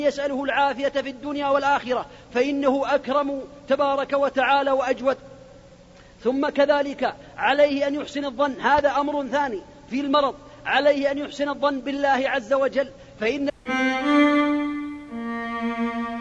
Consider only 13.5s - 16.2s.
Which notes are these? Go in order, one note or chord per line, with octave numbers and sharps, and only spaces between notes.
C4
D4
A#3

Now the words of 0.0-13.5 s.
يسأله العافية في الدنيا والآخرة فإنه أكرم تبارك وتعالى وأجود. ثم كذلك عليه أن يحسن الظن هذا أمر ثاني في المرض. عليه أن يحسن الظن بالله عز وجل فإن